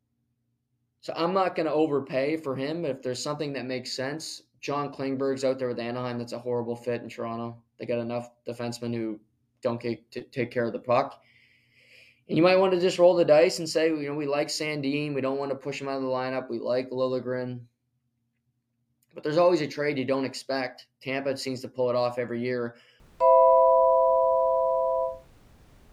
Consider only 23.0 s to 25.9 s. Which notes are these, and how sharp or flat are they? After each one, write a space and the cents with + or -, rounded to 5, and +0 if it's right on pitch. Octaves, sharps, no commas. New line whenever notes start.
C5 +0 E5 +5 B5 +0